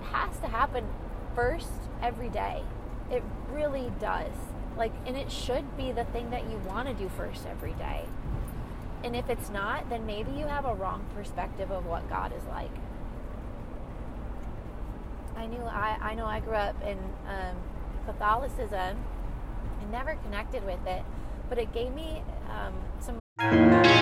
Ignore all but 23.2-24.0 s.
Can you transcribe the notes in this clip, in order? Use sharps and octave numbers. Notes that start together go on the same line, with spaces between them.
A2 A#4 F5 G#5
F2 D#3 A#3 E4 F4 C6
C4 C#4 F4 C5
A#2 G#3 C#4